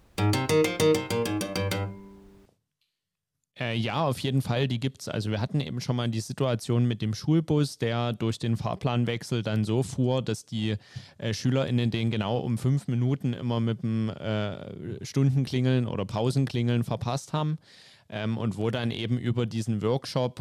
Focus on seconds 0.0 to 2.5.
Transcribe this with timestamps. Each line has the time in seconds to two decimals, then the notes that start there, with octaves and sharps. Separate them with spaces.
0.18 G#2
0.33 C3
0.49 D#3
0.64 F3
0.80 D#3
0.94 C3
1.10 A#2
1.25 G#2
1.41 G2
1.56 G2
1.71 G2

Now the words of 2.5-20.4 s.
Äh, ja, auf jeden Fall, die gibt es. Also wir hatten eben schon mal die Situation mit dem Schulbus, der durch den Fahrplanwechsel dann so fuhr, dass die äh, SchülerInnen den genau um fünf Minuten immer mit dem äh, Stundenklingeln oder Pausenklingeln verpasst haben ähm, und wo dann eben über diesen Workshop